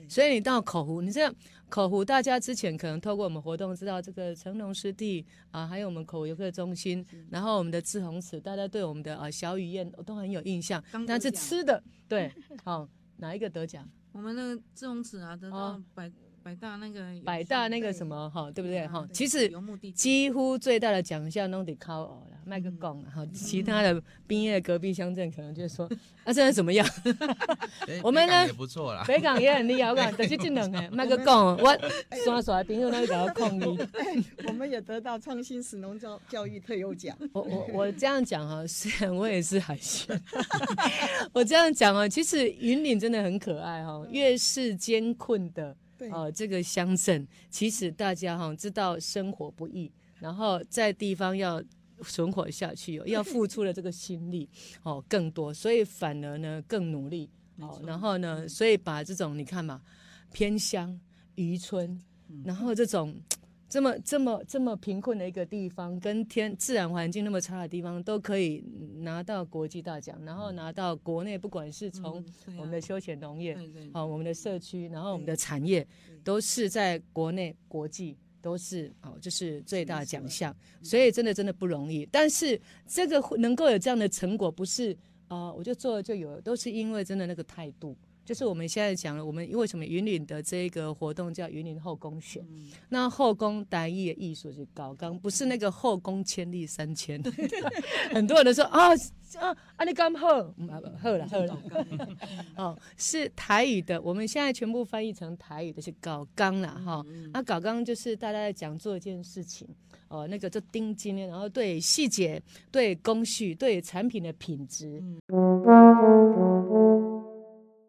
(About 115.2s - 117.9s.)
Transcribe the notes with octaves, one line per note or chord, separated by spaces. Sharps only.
F#3
A#3
A3
F#3
A3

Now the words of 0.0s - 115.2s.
所以你到口湖，你这样口湖，大家之前可能透过我们活动知道这个成龙湿地啊，还有我们口湖游客中心，然后我们的志宏池，大家对我们的啊小雨燕都很有印象。但是吃的，对，好，哪一个得奖？我们那个志宏池啊，得到百百大那个百大那个什么哈，对不对哈？其实几乎最大的奖项都得靠我了，麦克贡哈。其他的滨业隔壁乡镇可能就是说，啊，现在怎么样？我们呢也不错啦，北港也很厉害，我讲都是技能哎， 麦克贡，我刷刷朋友那个抗议。我们也得到创新史农教教育特优奖。我我我这样讲哈，虽然我也是海鲜，我这样讲啊，其实云岭真的很可爱哈，越是艰困的。哦、呃，这个乡镇其实大家哈知道生活不易，然后在地方要存活下去， 要付出的这个心力哦更多，所以反而呢更努力哦，然后呢，所以把这种你看嘛，偏乡渔村，然后这种。这么这么这么贫困的一个地方，跟天自然环境那么差的地方，都可以拿到国际大奖，然后拿到国内，不管是从我们的休闲农业，好，我们的社区，然后我们的产业，都是在国内国际都是哦，就是最大奖项，所以真的真的不容易。但是这个能够有这样的成果，不是啊、呃，我就做了就有，都是因为真的那个态度。就是我们现在讲了，我们为什么云岭的这个活动叫云岭后宫选？嗯、那后宫单一的艺术是高刚，不是那个后宫千里三千。很多人都说啊。啊，啊你刚好，好了好了，哦， 是台语的，我们现在全部翻译成台语的是搞纲了哈。那搞纲就是大家在讲做一件事情，哦，那个就盯紧，然后对细节、对工序、对产品的品质